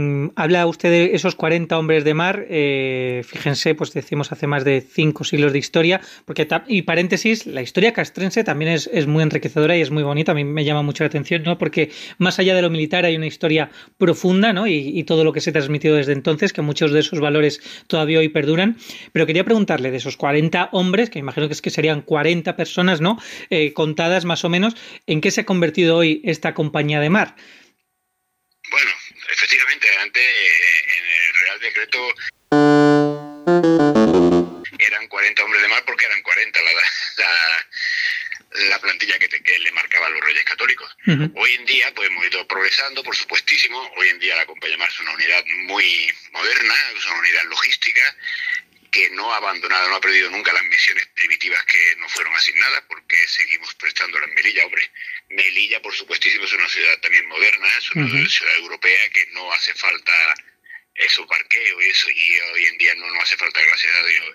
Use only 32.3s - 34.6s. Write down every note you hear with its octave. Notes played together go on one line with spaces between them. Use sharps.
D3
F3
E3
D3
A2
E2
F#2
F2
F2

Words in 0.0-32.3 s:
habla usted de esos 40 hombres de mar, eh, fíjense, pues decimos hace más de cinco siglos de historia, porque y paréntesis, la historia castrense también es, muy enriquecedora y es muy bonita, a mí me llama mucho la atención, ¿no? porque más allá de lo militar hay una historia profunda ¿no? y, todo lo que se ha transmitido desde entonces, que muchos de esos valores todavía hoy perduran, pero quería preguntarle de esos 40 hombres, que imagino que es que serían 40 personas, ¿no? Eh, contadas más o menos, ¿en qué se ha convertido hoy esta compañía de mar? Bueno, efectivamente, antes eh, en el Real Decreto